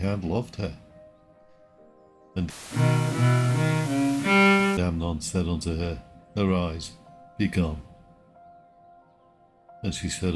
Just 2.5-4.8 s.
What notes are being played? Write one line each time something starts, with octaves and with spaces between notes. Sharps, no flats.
B2 D#3
B2 E3
D#3
C#3
G3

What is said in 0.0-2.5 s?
had loved her. And